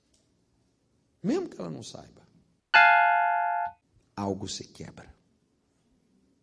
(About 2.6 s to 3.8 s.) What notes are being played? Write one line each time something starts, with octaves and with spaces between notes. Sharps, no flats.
F5 G#5 A5 F#6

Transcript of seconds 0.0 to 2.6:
Mesmo que ela não saiba,